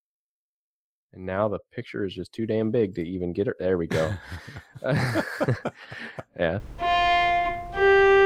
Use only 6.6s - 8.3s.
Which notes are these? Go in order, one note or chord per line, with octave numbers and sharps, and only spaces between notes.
F4
G4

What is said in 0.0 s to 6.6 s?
and now the picture is just too damn big to even get it. There we go. yeah.